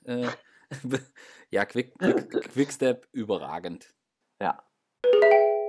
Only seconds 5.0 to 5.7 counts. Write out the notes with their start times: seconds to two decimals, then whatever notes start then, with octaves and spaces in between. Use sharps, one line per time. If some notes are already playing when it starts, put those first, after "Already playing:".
5.04 B4
5.13 G#4
5.22 E5
5.31 G5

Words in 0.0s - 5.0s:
Äh, ja, Quick, Quick, Quickstep überragend. Ja,